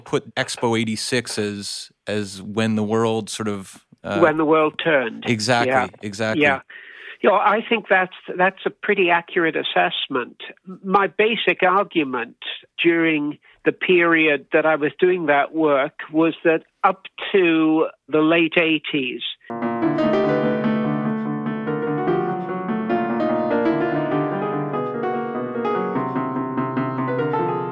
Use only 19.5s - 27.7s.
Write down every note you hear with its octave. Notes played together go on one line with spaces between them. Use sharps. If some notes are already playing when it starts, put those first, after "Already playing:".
Already playing: A#2 A#3
A#2
D3 E4
D#4
A3
G4
D3
B4
A3 B4
A3
D3
A3
D3
A3
D3 A#4
D3 A#4
F#4
F3 G4
F#4
F#3
F#3
A3
A#2 F4
A#2
D#4
A#2
A#3 D4
D3 E4
F4
D3 D#4
D3 G4
G3
G#4
D3
B2 G#4
A#3
F#4
A#3
B2
A#3
G#4
F#3
C3
C3
C3
C3
C3
C3
B4
D3 A#4
A4
F3
G#4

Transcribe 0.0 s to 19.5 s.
put Expo '86 as as when the world sort of uh, when the world turned. Exactly. Yeah. Exactly. Yeah. Know, I think that's that's a pretty accurate assessment. My basic argument during the period that I was doing that work was that up to the late 80s,